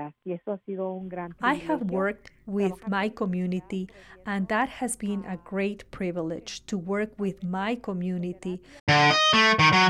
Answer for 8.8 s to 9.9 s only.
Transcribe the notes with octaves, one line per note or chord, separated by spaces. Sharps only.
D3
D#5
A3
D#3
F#3